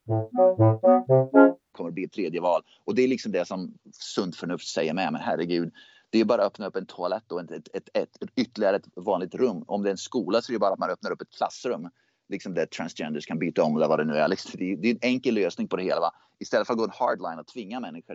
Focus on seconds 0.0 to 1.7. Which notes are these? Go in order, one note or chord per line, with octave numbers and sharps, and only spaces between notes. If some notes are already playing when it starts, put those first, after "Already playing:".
A2
F#3 B3
A2
F#3 B3
C3
F3 G#3 C#4